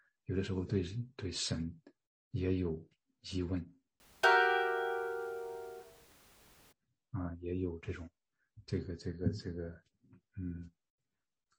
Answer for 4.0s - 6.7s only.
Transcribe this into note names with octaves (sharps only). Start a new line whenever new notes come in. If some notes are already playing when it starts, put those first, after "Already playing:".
F#4 G4 A#4 E5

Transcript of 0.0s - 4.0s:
有的时候对对神也有疑问，